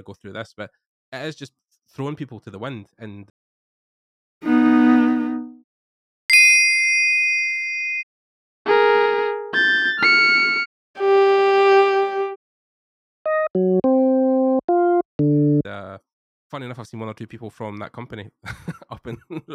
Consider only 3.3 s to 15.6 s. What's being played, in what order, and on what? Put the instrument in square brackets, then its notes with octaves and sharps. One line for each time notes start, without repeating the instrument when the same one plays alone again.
[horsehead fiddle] B3 D#4
[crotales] C7 D#7
[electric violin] G#4 A#4
G6 A6
F6 C#7
[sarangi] G4
[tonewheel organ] D#5
F#3
C4
F4
D3